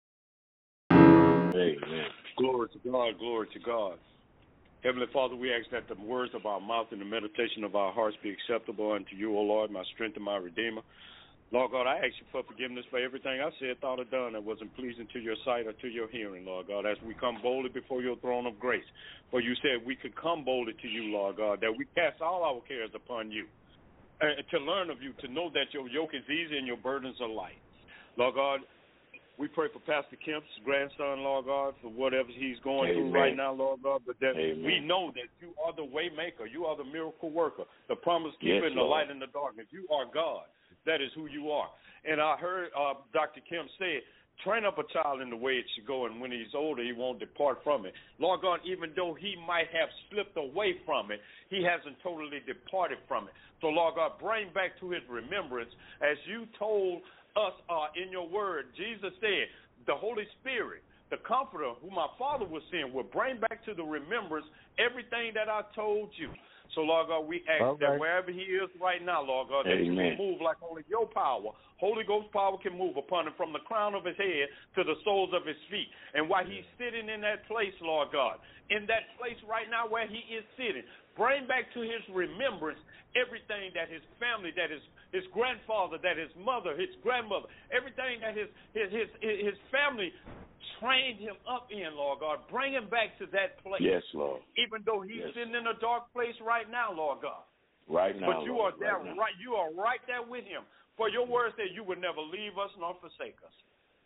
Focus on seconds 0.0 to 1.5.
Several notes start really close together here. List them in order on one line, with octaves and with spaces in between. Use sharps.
F2 C#3 E3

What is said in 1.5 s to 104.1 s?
Amen. Glory to God. Glory to God. Heavenly Father, we ask that the words of our mouth and the meditation of our hearts be acceptable unto you, O Lord, my strength and my redeemer. Lord God, I ask you for forgiveness for everything I said, thought, or done that wasn't pleasing to your sight or to your hearing, Lord God, as we come boldly before your throne of grace. For you said we could come boldly to you, Lord God, that we cast all our cares upon you, uh, to learn of you, to know that your yoke is easy and your burdens are light. Lord God, we pray for Pastor Kemp's grandson, Lord God, for whatever he's going Amen. through right now, Lord God. But that Amen. we know that you are the way maker. You are the miracle worker, the promise keeper, Yes, and the light in the darkness. You are God. That is who you are. And I heard uh, Dr. Kemp say, train up a child in the way it should go, and when he's older, he won't depart from it. Lord God, even though he might have slipped away from it, he hasn't totally departed from it. So, Lord God, bring back to his remembrance, as you told us are in your word, Jesus said, the Holy Spirit, the Comforter, who my Father was send, will bring back to the remembrance everything that I told you. So, Lord God, we ask that wherever he is right now, Lord God, that Amen. will move like only your power, Holy Ghost power can move upon him from the crown of his head to the soles of his feet. And while he's sitting in that place, Lord God, in that place right now where he is sitting, bring back to his remembrance everything that his family, that his his grandfather, that his mother, his grandmother, everything that his his his, his family trained him up in, Lord God. Bring him back to that place. Yes, Lord. Even though he's Yes. sitting in a dark place right now, Lord God. Right now. But you Lord, are there, right right, You are right there with him. For your word said you would never leave us nor forsake us.